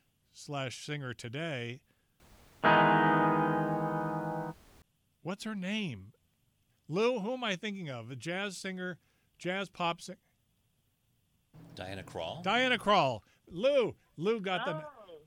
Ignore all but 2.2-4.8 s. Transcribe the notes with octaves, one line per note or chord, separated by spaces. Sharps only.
D#3 E3 G#3 B3 D#4